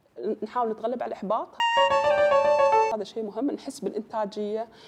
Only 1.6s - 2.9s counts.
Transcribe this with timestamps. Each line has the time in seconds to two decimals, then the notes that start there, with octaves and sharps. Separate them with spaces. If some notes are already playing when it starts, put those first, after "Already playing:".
Already playing: A#5
1.77 C#5
1.90 C#5 A5
2.04 D5
2.11 G5
2.18 D5
2.31 C#5 A5
2.45 D5
2.59 C#5
2.72 A4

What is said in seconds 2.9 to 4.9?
هذا شيء مهم. نحس بالإنتاجية